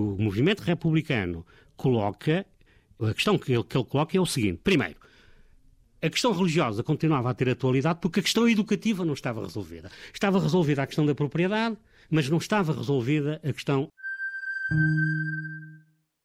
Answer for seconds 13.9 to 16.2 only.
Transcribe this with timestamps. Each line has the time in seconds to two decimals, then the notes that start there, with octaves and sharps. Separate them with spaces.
13.99 G6
14.71 D#3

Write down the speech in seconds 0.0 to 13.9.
o movimento republicano coloca, a questão que ele, que ele coloca é o seguinte: primeiro, a questão religiosa continuava a ter atualidade porque a questão educativa não estava resolvida. Estava resolvida a questão da propriedade, mas não estava resolvida a questão